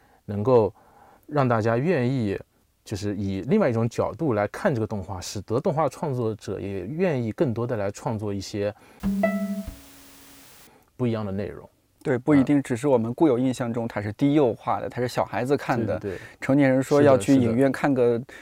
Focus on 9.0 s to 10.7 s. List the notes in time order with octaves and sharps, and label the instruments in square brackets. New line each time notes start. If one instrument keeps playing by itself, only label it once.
[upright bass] G3 G#3
[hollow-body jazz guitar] E5
[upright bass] C#4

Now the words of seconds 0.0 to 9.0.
能够让大家愿意，就是以另外一种角度来看这个动画，使得动画创作者也愿意更多的来创作一些